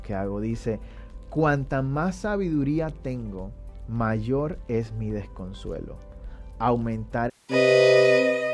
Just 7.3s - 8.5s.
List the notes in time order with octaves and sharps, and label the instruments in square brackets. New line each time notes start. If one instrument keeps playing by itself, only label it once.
[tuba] C3 [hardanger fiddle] B4 [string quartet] D#5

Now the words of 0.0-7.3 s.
que hago. Dice, cuanta más sabiduría tengo, mayor es mi desconsuelo. Aumentar